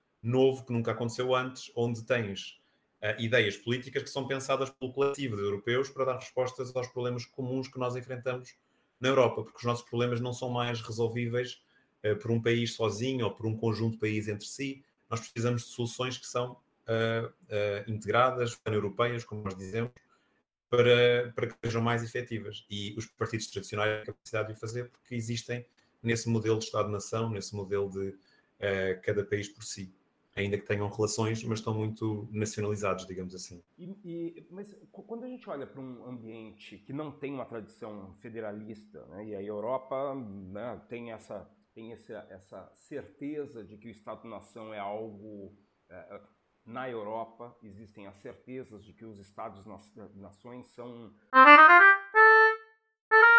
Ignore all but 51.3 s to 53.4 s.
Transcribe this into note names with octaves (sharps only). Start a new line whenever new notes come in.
C4
D4
D#4
F4
G4
A4
A4
A#4